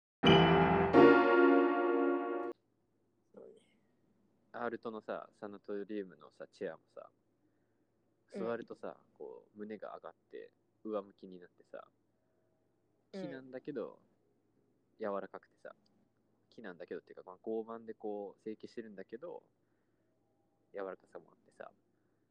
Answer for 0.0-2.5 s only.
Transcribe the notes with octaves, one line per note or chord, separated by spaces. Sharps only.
F1 C2 F2 E3 D7 F#7
A#3 C#4 D4 F4 F#4 A#4